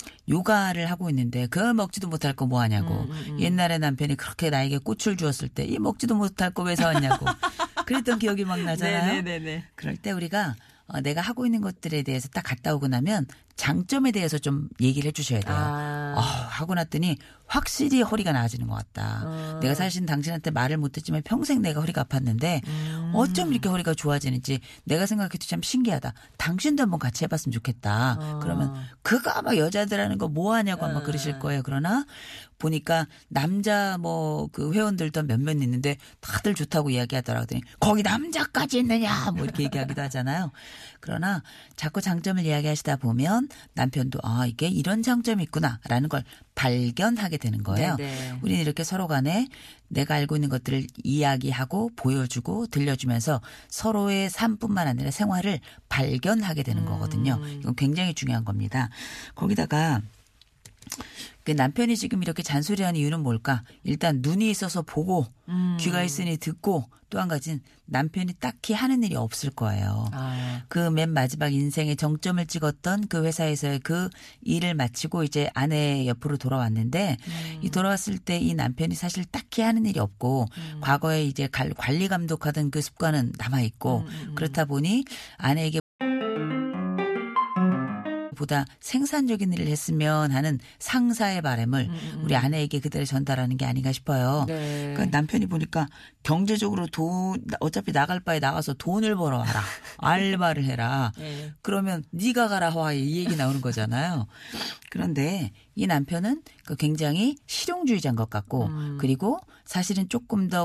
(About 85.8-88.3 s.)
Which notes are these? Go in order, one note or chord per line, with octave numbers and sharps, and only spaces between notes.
C4
A3
D#3
C4
F#2
G4
A#3
C6
F#3
C3
G#2
D#4